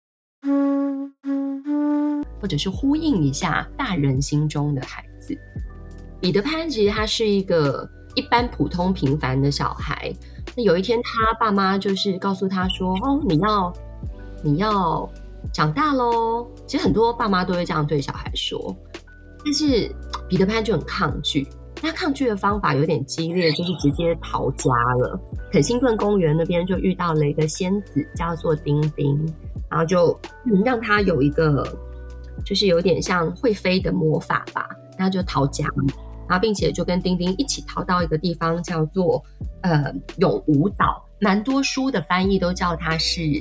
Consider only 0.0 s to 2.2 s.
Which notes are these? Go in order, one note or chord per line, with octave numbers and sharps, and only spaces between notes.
C#4
C#4
D4